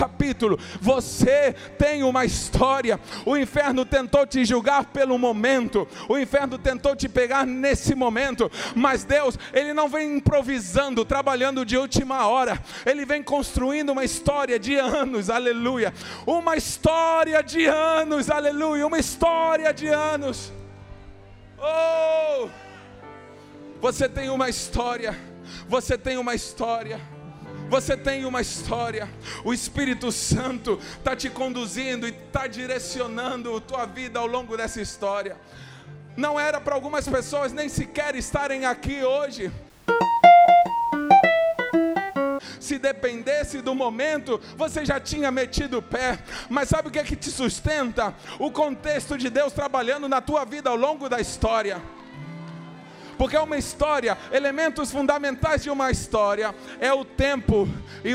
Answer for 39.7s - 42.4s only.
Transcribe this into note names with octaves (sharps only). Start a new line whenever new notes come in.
A#4
A#5
F5
F5
A#5
D4
G5
E5
B4
E4
G4
C#4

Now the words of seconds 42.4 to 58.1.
Se dependesse do momento, você já tinha metido o pé. Mas sabe o que é que te sustenta? O contexto de Deus trabalhando na tua vida ao longo da história porque é uma história, elementos fundamentais de uma história é o tempo e